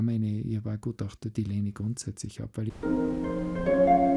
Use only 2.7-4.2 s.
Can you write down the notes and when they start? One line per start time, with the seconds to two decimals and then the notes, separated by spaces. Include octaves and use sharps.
2.83 F3 C4 D#4 A#4
3.24 C5
3.55 C5
3.66 F#3 C#4 F4 C#5
3.87 F5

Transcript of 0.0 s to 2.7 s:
auch meine, ich habe auch Gutachter, die lehne ich grundsätzlich ab, weil